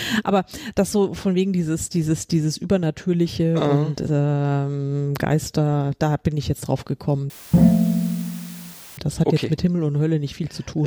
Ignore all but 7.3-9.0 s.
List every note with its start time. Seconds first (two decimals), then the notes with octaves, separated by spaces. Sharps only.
7.54 F3 F#3 A3 A#3